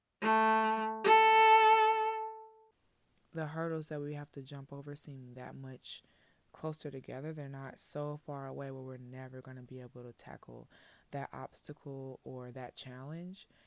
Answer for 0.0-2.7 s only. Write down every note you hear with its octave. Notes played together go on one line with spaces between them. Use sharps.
A3
A4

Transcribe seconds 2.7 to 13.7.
the hurdles that we have to jump over seem that much closer together. They're not so far away where we're never going to be able to tackle that obstacle or that challenge.